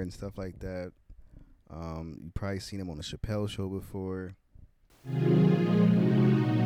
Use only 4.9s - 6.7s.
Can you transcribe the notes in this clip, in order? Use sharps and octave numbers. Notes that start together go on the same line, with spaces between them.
C3 D#3 F#3 F4 G#4
A#2 F3 G#3
C3 F3 G#3 D#4 F#4
A#2 F#3